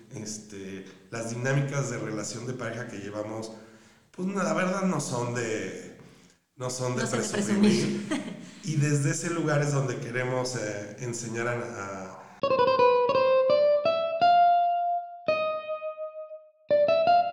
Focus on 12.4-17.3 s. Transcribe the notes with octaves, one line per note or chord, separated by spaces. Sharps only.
C#5
C5
B4
C5
B4
C#5
C5
D5
E5
F5
D#5
D5
E5
F5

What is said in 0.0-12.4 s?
Este, las dinámicas de relación de pareja que llevamos, pues la verdad no son de, no son de, presumir. Y desde ese lugar es donde queremos eh, enseñar a,